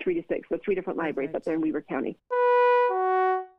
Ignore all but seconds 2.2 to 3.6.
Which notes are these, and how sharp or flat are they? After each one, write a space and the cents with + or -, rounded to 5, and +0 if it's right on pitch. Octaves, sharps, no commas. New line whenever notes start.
B4 -15
F#4 +15